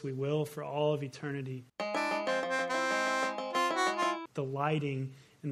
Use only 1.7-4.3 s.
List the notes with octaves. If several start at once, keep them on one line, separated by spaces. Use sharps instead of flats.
G#3
D4 E4
G#3
F3 C4
F3
C4
F3
C4 E4
G#3
E4
G#3
C4
C4 F4
E4 F#4
G#3
F4
E4